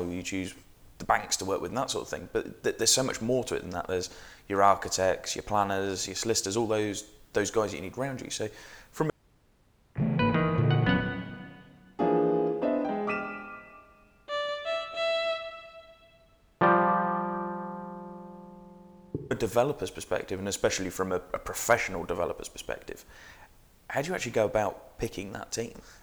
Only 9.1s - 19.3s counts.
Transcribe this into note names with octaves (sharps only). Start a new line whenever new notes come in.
C#3 E3 A3
G1 G#2 A#3 B4
D#3 E3
A#2 D3 E3
F#5
E1 F#3 B3 C#4 F#5
E3 F3 A#3 D4 G#4
B3 D4 C5 D#5 E5
G#3 G5
D6 F6 B6 D#7 E7
D5
E5
E5
F3 G3 D5 G5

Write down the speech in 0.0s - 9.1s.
you choose the banks to work with and that sort of thing. But th- there's so much more to it than that. There's your architects, your planners, your solicitors, all those those guys that you need around you. So, from